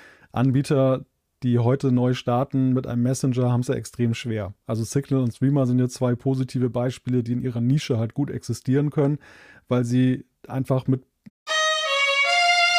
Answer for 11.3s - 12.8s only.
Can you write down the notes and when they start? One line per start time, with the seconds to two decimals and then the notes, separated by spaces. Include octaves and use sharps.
11.47 D#5
11.87 C#5
12.26 F5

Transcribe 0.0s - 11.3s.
Anbieter, die heute neu starten mit einem Messenger, haben es ja extrem schwer. Also Signal und Streamer sind jetzt zwei positive Beispiele, die in ihrer Nische halt gut existieren können, weil sie einfach mit